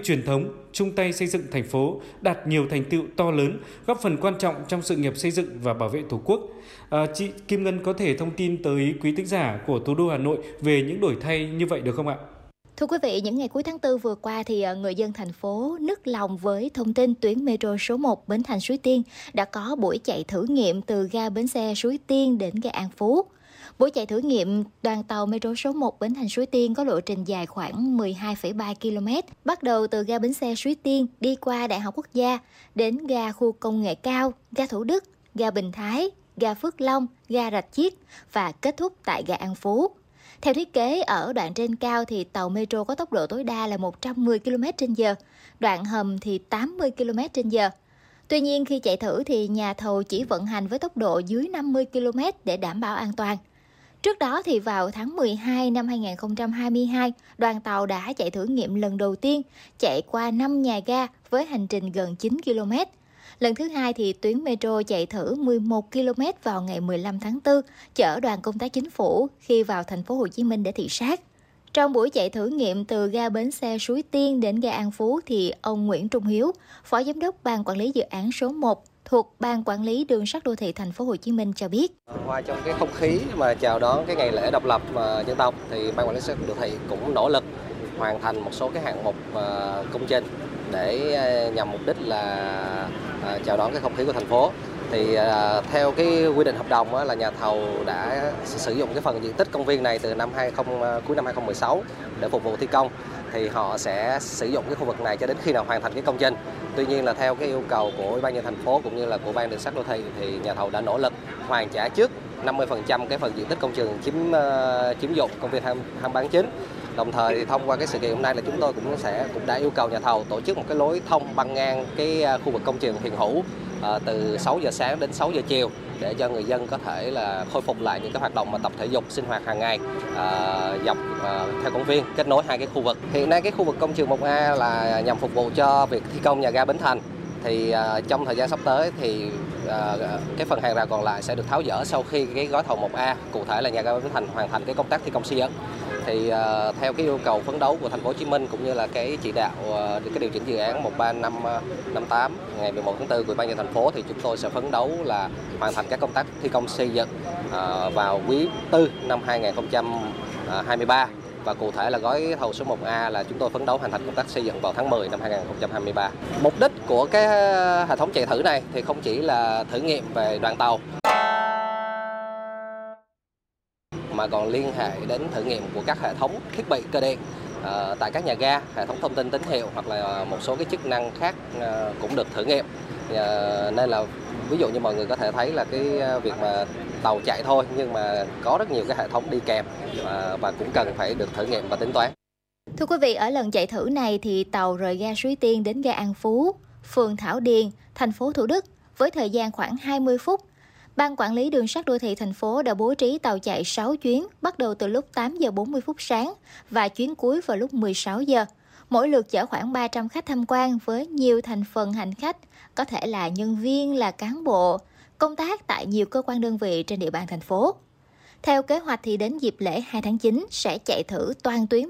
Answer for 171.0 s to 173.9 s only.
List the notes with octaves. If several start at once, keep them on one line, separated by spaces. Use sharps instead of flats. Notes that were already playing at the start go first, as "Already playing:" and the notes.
F#3 G#3 A3